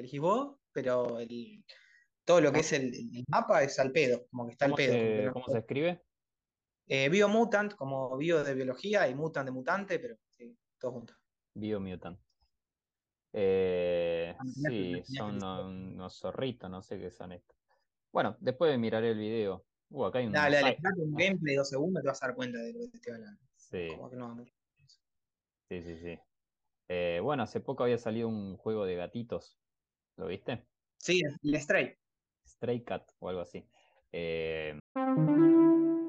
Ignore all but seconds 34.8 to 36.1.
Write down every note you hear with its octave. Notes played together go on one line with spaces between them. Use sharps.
C4
C4
D#3
D4
E4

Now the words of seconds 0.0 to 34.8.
elegís vos, pero el, todo lo que ¿cómo, es el, el mapa es al pedo, como que está al pedo, se, cómo se escribe? Eh, Biomutant, como bio de biología y mutant de mutante, pero sí, todo junto. Biomutant. Eh, Ah, sí, son unos zorritos, no sé qué son estos. Bueno, después miraré el video. Uh, acá hay un Dale, dale, un gameplay de dos segundos te vas a dar cuenta de lo que estoy hablando. sí, Como que no va mucho. sí, sí, sí. Eh, bueno, hace poco había salido un juego de gatitos. ¿Lo viste? Sí, el Stray, Stray Cat o algo así. Eh,